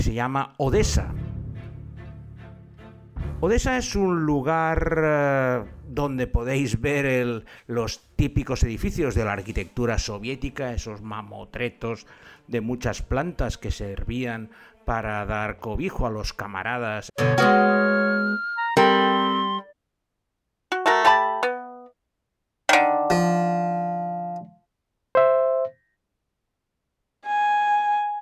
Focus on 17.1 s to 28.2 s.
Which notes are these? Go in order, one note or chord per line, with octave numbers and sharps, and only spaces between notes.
G2 B2 D3 C#5
G#3 B3 F#4 F6
A#5
G3 C4 A#4 C6
F#4
A3 F#4 A#4
A3 G4 A5 B5
B3
D3 D#3
F3
C5 E5
G#5